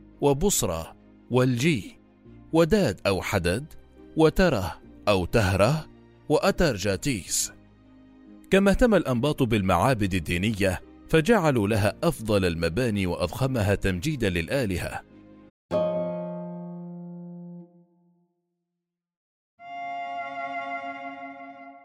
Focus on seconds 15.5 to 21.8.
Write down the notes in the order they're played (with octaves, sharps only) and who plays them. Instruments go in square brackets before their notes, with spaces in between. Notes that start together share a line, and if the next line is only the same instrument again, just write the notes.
[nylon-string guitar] F3 C#5 D#5
[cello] C#4 F5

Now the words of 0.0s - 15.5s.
وبصرة والجي وداد أو حدد وتره أو تهره وأترجاتيس. كما اهتم الأنباط بالمعابد الدينية فجعلوا لها أفضل المباني وأضخمها تمجيدا للآلهة.